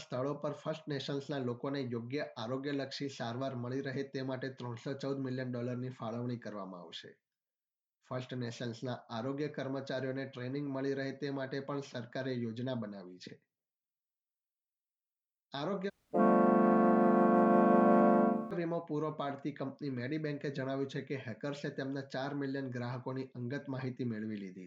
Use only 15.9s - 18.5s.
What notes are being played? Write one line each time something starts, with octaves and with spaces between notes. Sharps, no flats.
D3 F3 G3 A3 B3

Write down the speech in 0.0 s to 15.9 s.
સ્થળો પર ફર્સ્ટ નેશન્સના લોકોને યોગ્ય આરોગ્યલક્ષી સારવાર મળી રહે તે માટે ત્રણસો ચૌદ મિલિયન ડોલરની ફાળવણી કરવામાં આવશે. ફર્સ્ટ નેશન્સના આરોગ્ય કર્મચારીઓને ટ્રેનિંગ મળી રહે તે માટે પણ સરકારે યોજના બનાવી છે. આરોગ્ય